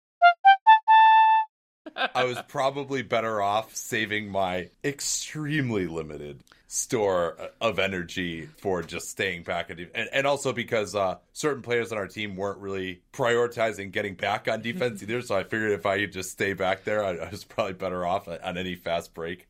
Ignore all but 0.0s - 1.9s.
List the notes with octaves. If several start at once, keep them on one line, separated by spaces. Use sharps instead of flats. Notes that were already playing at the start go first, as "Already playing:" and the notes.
F5
G5
A5
A5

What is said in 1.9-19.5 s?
I was probably better off saving my extremely limited store of energy for just staying back and and also because uh, certain players on our team weren't really prioritizing getting back on defense either. So I figured if I could just stay back there, I, I was probably better off on any fast break.